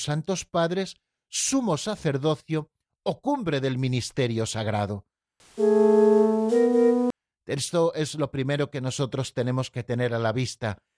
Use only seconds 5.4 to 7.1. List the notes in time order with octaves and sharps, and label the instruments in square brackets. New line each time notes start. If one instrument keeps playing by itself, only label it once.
[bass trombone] A3 [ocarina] G#4
[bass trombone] B3 [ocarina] A#4
[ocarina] A#4